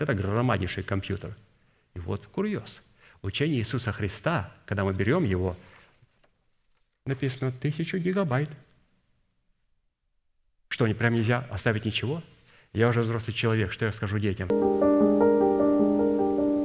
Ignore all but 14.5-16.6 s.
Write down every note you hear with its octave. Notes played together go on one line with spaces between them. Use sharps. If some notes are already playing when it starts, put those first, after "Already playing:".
Already playing: G#3 D4 A#4
G4
D4
G#3
A#4
G4
D4
G#3
A#4
G4
D4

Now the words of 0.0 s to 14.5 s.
Это громаднейший компьютер. И вот курьез. Учение Иисуса Христа, когда мы берем его, написано тысячу гигабайт. Что, прям нельзя оставить ничего? Я уже взрослый человек, что я скажу детям?